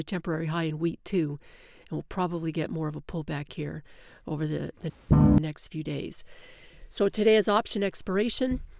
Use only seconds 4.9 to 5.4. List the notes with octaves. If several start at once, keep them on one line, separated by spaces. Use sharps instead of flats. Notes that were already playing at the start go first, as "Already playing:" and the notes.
D2 D3 G#3 B3